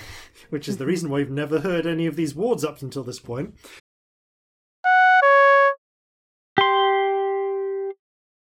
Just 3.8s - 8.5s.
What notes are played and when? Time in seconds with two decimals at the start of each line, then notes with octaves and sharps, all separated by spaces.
4.85 F#5
5.22 C#5
6.58 G4 C6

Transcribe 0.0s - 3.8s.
which is the reason why we've never heard any of these wards up until this point.